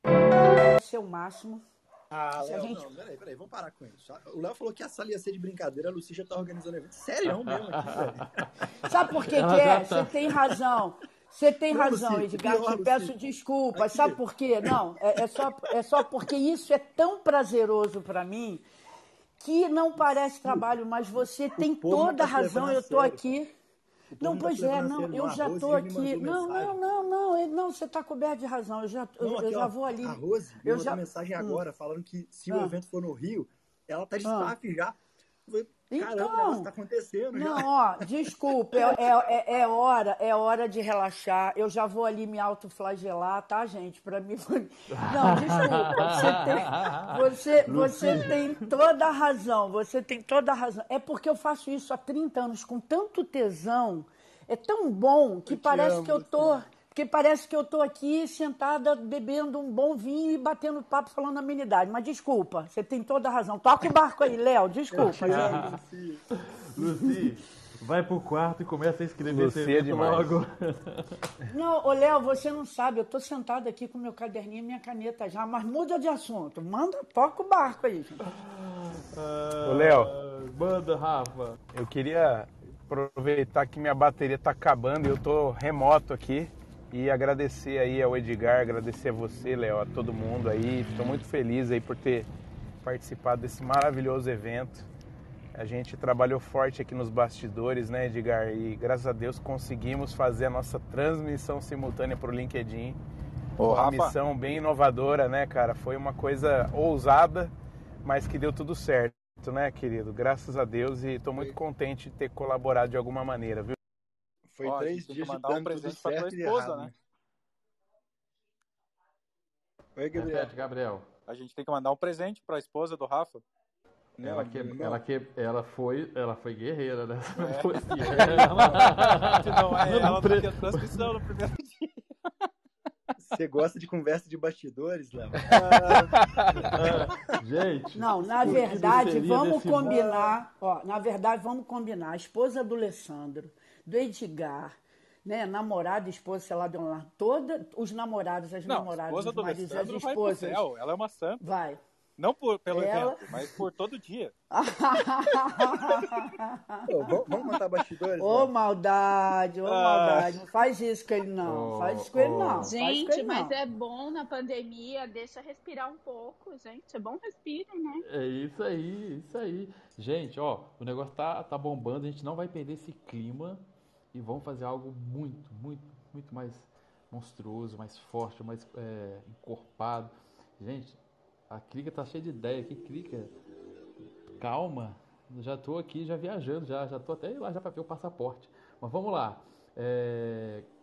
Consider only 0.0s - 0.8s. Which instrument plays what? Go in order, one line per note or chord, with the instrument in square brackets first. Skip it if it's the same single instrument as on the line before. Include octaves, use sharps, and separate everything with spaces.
[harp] D2 D3 F#3 [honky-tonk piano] E4
[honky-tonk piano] F#4
G4
E5